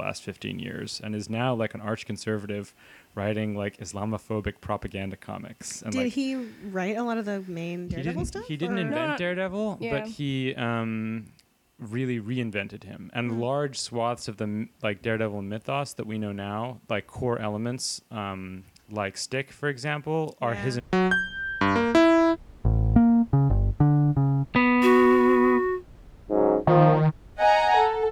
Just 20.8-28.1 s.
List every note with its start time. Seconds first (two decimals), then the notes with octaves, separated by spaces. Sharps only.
20.93 F#3
21.11 G6
21.61 G2
21.76 A#3
21.95 E4
22.65 A1
22.96 A#3
23.33 C#3
23.50 G1
23.80 D3
24.17 C#3
24.56 B3
24.83 F#4
26.29 G#2 C#3 F#3
26.67 A#2 D#3 F3
27.38 D#5 F#5 G#5 A#5
27.77 A4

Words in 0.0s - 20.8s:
last fifteen years and is now like an arch conservative, writing like Islamophobic propaganda comics. And Did like, he write a lot of the main he Daredevil didn't, stuff? He didn't or- invent No, no. Daredevil, Yeah. but he um, really reinvented him, and large swaths of the like Daredevil mythos that we know now, like core elements, um, like Stick, for example, are his Yeah.